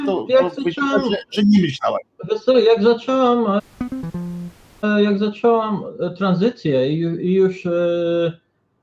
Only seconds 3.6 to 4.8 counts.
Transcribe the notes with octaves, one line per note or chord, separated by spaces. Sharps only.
B3
C4
E3
F3